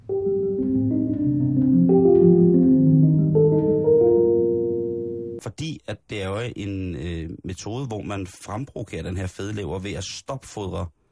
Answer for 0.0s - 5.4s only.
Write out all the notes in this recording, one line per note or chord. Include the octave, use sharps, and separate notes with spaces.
G4
G3
G3
C4
A2
D#4
D4
C3
C3
C4
F3
G4
F4
F3
F3
C4
D#3
D#3
D#4
G3
A4
D#4
G3
A#4
F4
G3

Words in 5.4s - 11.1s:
fordi at det er jo en øh, metode, hvor man fremprovokerer den her fedlever ved at stopfodre